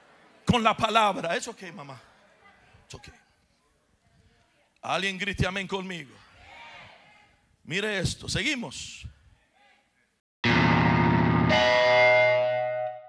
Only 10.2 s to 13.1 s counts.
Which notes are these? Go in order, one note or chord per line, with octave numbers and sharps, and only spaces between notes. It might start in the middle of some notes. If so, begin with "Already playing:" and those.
E2 A#2
D#5 F#5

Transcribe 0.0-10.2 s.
con la palabra. Es ok, mamá. Es ok. Alguien grite amén conmigo. Mire esto, seguimos.